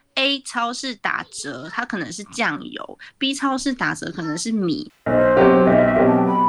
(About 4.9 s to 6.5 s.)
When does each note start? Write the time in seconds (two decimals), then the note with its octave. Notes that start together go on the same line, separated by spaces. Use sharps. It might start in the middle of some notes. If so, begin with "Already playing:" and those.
5.06 B1 C5
5.36 B2 F#3 C4 G4
5.66 B1 E5
5.96 B2 F#3 C4 G4 G5
6.06 A5
6.16 G5
6.26 B5